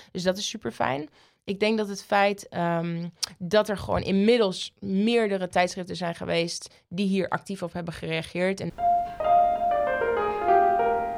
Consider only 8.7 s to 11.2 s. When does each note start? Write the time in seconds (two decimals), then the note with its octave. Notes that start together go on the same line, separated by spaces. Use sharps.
8.78 F5
9.20 D#5
9.24 F5
9.56 F5
9.71 D5
9.87 C5
10.01 A#4
10.17 G#4
10.41 F4
10.48 G4
10.79 A#4